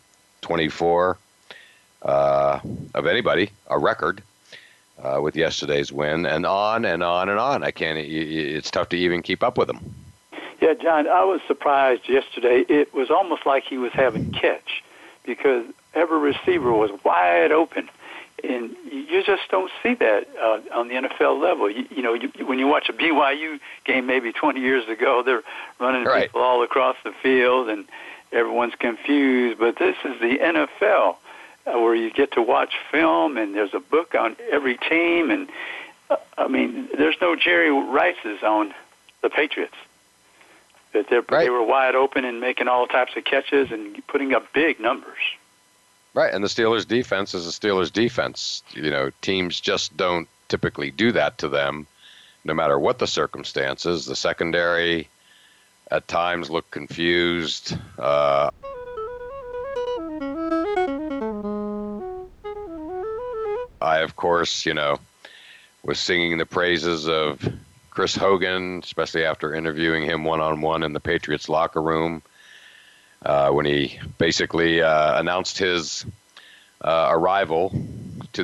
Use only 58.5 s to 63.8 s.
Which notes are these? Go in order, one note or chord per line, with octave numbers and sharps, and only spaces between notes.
C#5
B4
B4
A4
B4
B4
C#5
B4
B4
C#5
B4
B4
E4
D#4
C#4
E4
E4
G#4
F#4
C#4
D#4
C#4
A3
G#3
G#3
F#4
G#4
G#4
E4
D#4
F#4
A4
B4
A4
G#4
B4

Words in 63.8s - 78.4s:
I, of course, you know, was singing the praises of Chris Hogan, especially after interviewing him one on one in the Patriots locker room uh, when he basically uh, announced his uh, arrival to